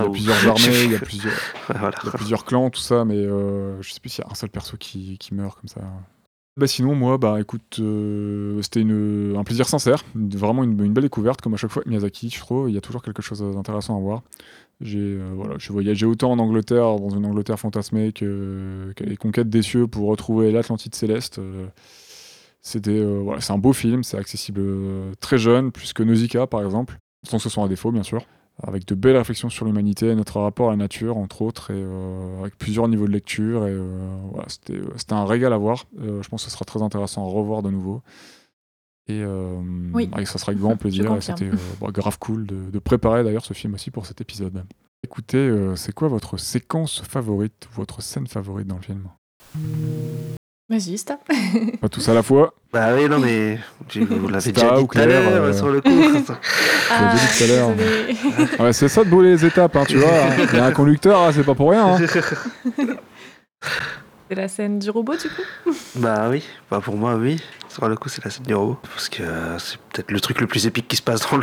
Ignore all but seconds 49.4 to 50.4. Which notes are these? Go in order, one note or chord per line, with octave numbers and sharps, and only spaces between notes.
D#3
A#2
D#3
B2